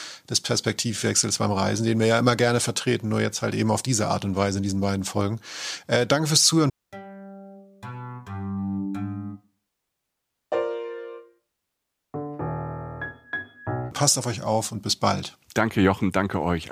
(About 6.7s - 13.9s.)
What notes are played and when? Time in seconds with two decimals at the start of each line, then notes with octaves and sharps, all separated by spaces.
6.93 G3
7.83 B2
8.27 G2
8.94 G#2
10.52 F4 A#4 C5 D5
12.14 D3
12.39 D#1
13.01 G#6
13.33 G#6
13.67 B1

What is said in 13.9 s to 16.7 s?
Passt auf euch auf und bis bald. Danke, Jochen. Danke euch.